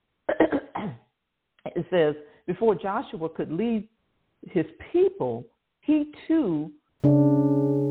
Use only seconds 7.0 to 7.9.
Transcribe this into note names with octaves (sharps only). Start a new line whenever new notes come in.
C#3 D4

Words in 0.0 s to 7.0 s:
it says, Before Joshua could lead his people, he too